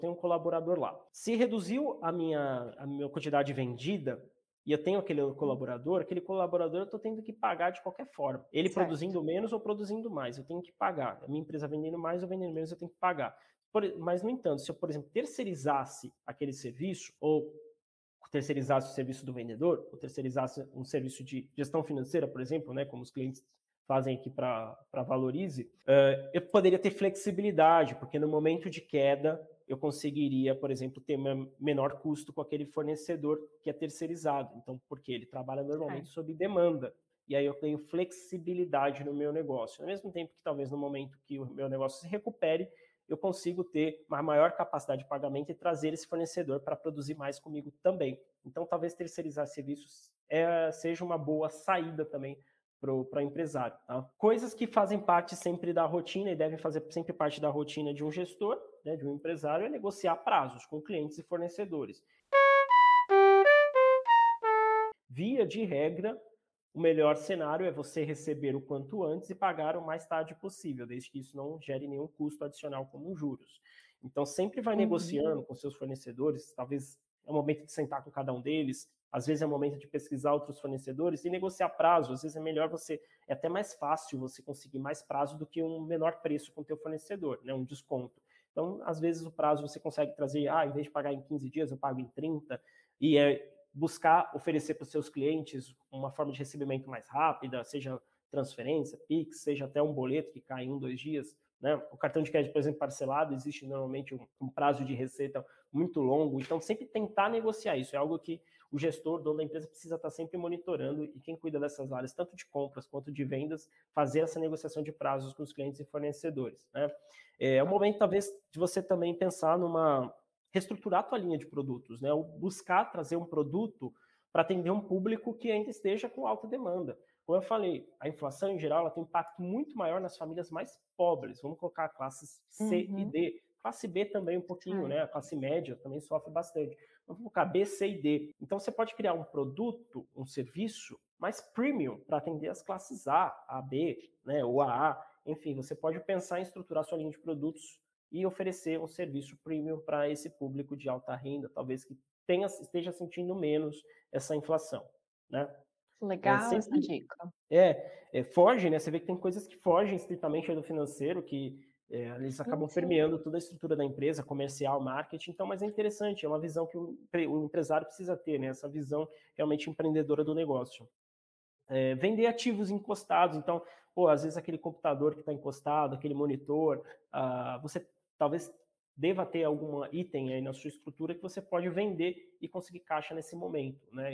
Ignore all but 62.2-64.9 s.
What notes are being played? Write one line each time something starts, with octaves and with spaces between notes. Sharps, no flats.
C#5
B5
G4
D5
C5
A#5
A4